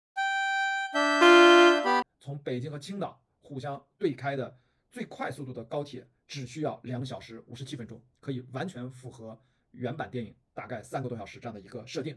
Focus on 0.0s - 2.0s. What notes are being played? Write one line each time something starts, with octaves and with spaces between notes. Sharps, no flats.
G5
D4 E5 G6
F4
B3 G4 B5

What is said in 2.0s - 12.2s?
从北京和青岛互相对开的最快速度的高铁，只需要两小时五十七分钟，可以完全符合原版电影大概三个多小时这样的一个设定。